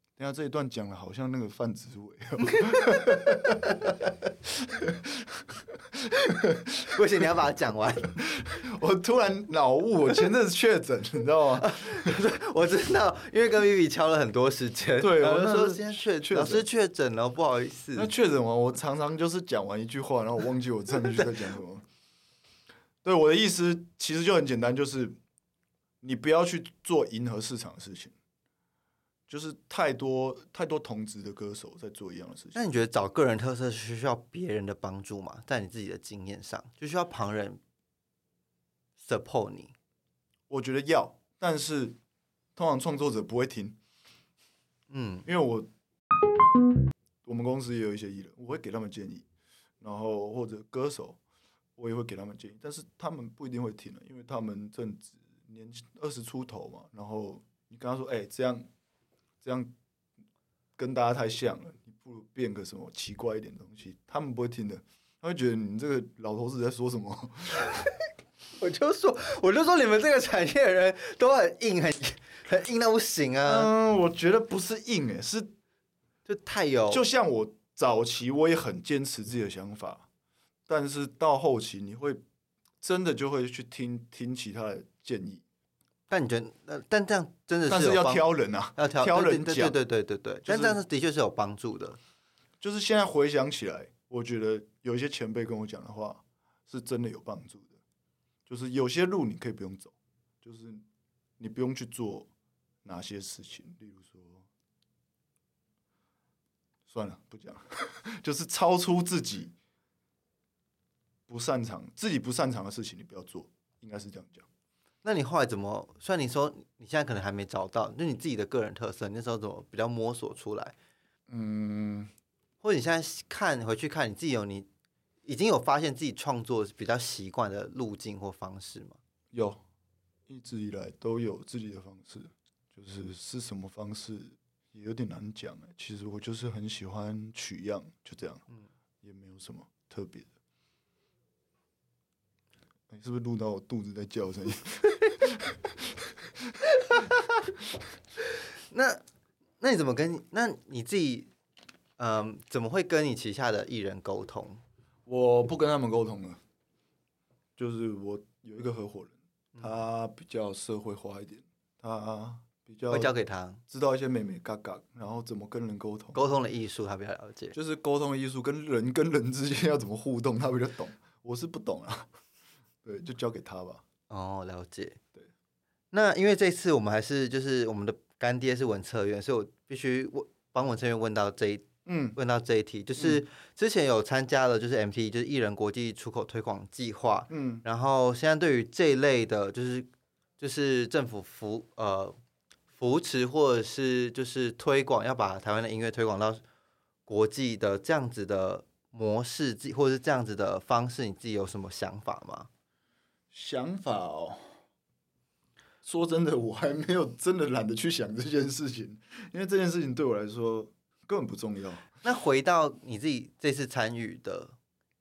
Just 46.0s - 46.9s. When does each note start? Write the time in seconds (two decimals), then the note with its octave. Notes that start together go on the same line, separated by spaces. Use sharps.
46.11 D#6
46.23 G#4
46.40 C6
46.55 B3
46.76 C2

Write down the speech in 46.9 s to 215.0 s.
我们公司也有一些艺人，我会给他们建议，然后或者歌手，我也会给他们建议，但是他们不一定会听的，因为他们正值年轻二十出头嘛。然后你跟他说：“哎，这样这样。”跟大家太像了，你不如变个什么奇怪一点的东西，他们不会听的，他会觉得你这个老头子在说什么。我就说，我就说你们这个产业的人都很硬，很很硬到不行啊。嗯，我觉得不是硬诶，是就太有。就像我早期我也很坚持自己的想法，但是到后期你会真的就会去听听其他的建议。但你觉得，那但这样真的是，但是要挑人啊，要挑 挑人讲，对对对对对。但这样是的确是有帮助的。就是现在回想起来，我觉得有一些前辈跟我讲的话，是真的有帮助的。就是有些路你可以不用走，就是你不用去做哪些事情，例如说，算了，不讲，就是超出自己不擅长、自己不擅长的事情，你不要做，应该是这样讲。那你后来怎么？虽然你说你现在可能还没找到，就你自己的个人特色，那时候怎么比较摸索出来？嗯，或者你现在看回去看，你自己有你已经有发现自己创作比较习惯的路径或方式吗？有，一直以来都有自己的方式，就是是什么方式也有点难讲哎。其实我就是很喜欢取样，就这样，嗯，也没有什么特别的。你是不是录到我肚子在叫声音？那那你怎么跟？那你自己，嗯，怎么会跟你旗下的艺人沟通？我不跟他们沟通了，就是我有一个合伙人，他比较社会化一点，他比较会交给他，知道一些美美嘎嘎，然后怎么跟人沟通，沟通的艺术他比较了解，就是沟通的艺术跟人跟人之间要怎么互动，他比较懂，我是不懂啊。对，就交给他吧。哦，了解。对，那因为这次我们还是就是我们的干爹是文策院，所以我必须问帮文策院问到这一嗯。问到这一题，就是之前有参加了就是 MT 就是艺人国际出口推广计划，嗯，然后现在对于这一类的，就是 就是政府扶呃扶持或者是就是推广，要把台湾的音乐推广到国际的这样子的模式，或者是这样子的方式，你自己有什么想法吗？想法哦，说真的，我还没有真的懒得去想这件事情，因为这件事情对我来说根本不重要。那回到你自己这次参与的